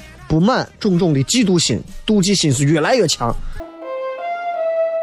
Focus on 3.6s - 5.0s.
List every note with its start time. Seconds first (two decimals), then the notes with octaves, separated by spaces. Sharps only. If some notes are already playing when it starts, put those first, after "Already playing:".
Already playing: E4
3.84 C5
4.21 F5
4.56 E5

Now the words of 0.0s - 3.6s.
不满、种种的嫉妒心、妒忌心是越来越强，